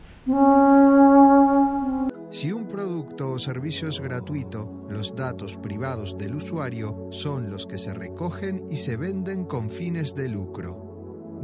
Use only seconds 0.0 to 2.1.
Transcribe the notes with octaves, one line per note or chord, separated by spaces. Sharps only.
C4
C#4
C4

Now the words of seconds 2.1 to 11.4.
Si un producto o servicio es gratuito, los datos privados del usuario son los que se recogen y se venden con fines de lucro.